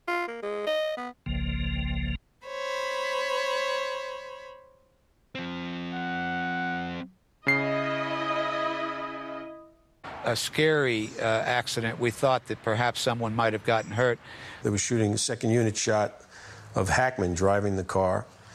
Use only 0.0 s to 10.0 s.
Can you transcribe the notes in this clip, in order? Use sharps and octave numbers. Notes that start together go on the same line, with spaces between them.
F4
A#3
G#3
D#5
B3
G1 C2 C#3 F3 A#3
C5 C#5 B5
F3 C4
F#5
C#3 E4 D#5 C7